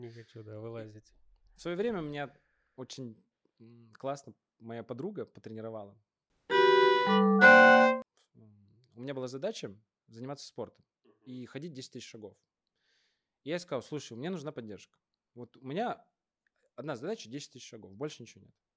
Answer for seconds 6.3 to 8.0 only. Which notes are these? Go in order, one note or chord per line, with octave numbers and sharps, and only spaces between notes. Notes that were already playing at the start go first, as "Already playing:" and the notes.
F#4 G4 B4
G3 A4 D6
A#3 C5 D5 F#5 G5